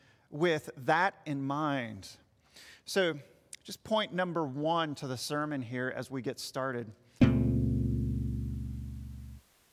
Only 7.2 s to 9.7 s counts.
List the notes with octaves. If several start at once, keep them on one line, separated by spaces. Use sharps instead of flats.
C#2 A#2 A3 C4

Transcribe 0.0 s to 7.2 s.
with that in mind. So, just point number one to the sermon here as we get started.